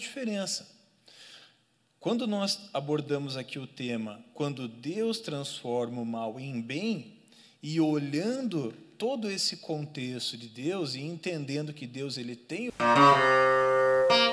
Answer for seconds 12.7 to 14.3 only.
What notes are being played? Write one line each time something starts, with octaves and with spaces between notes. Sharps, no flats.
A#2
C#3
C3
A#3